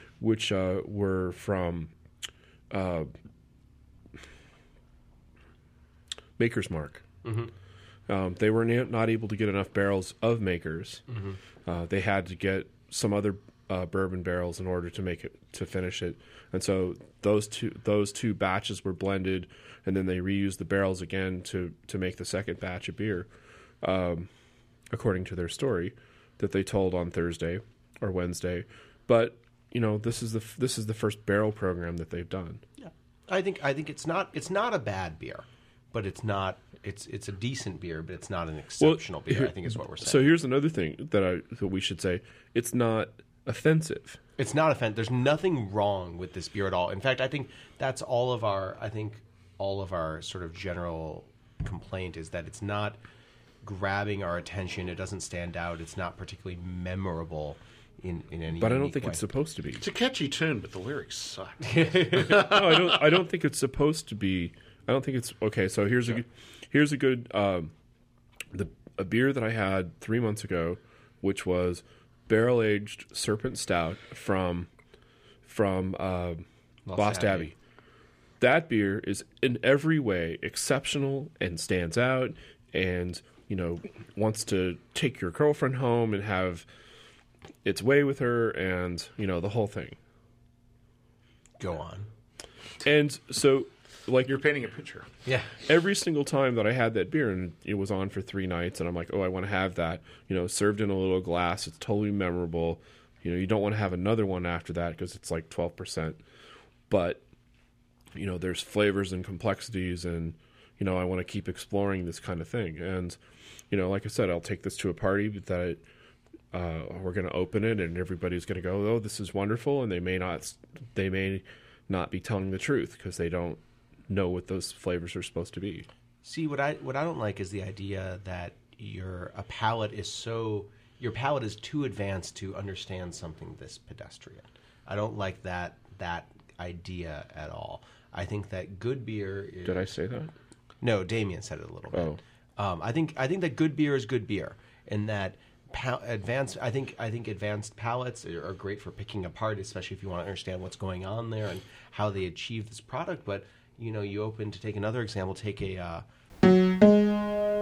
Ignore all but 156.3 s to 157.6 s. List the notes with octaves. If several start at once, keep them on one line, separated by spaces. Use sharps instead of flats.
F#3
G#3